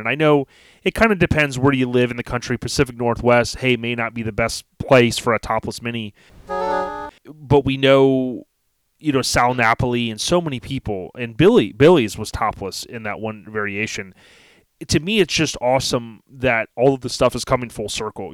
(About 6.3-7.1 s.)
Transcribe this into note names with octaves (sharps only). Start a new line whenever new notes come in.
F#3 G#4
A4
D4 G#4
D4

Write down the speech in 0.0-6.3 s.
And I know it kind of depends where you live in the country. Pacific Northwest, hey, may not be the best place for a topless mini,